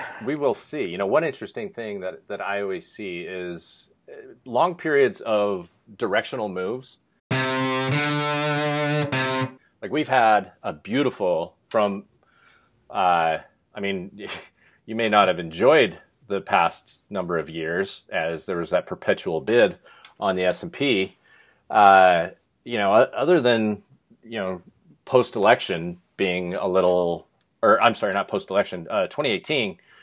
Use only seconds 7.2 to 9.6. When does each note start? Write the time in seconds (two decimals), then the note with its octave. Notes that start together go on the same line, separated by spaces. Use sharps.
7.32 C3
7.92 D3
9.13 C3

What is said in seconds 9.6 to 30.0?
Like we've had a beautiful from. Uh, I mean, you may not have enjoyed the past number of years as there was that perpetual bid on the S and P. Uh, you know, other than you know post election being a little, or I'm sorry, not post election, uh, 2018